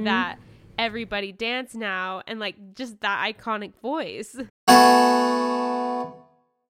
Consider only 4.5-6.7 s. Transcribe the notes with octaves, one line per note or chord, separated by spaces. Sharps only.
A3 B3 F#4 G#5 A5